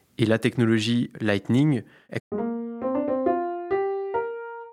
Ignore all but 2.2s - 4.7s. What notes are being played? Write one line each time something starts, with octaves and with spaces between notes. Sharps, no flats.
G#3
A#3
C4
D4
C4
F4
G4
A#4